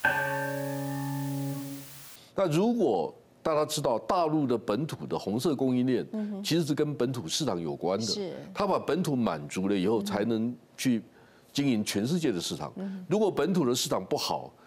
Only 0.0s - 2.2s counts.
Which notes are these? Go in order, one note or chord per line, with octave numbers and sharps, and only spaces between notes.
C#3 C#5 D5 A5 G6